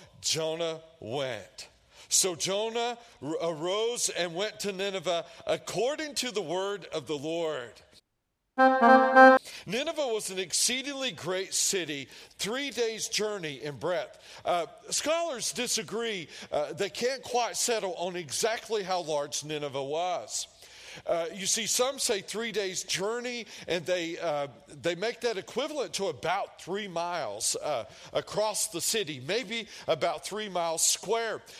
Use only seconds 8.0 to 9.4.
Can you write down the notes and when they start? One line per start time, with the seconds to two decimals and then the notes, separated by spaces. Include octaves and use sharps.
8.59 C4
8.81 A#3
8.87 C4
9.15 C4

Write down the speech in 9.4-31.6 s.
Nineveh was an exceedingly great city, three days' journey in breadth. Uh, scholars disagree. Uh, they can't quite settle on exactly how large Nineveh was. Uh, you see, some say three days' journey, and they, uh, they make that equivalent to about three miles uh, across the city, maybe about three miles square.